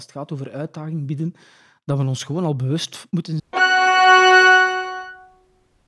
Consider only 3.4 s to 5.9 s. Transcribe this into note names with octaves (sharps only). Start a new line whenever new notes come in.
F#4 F#6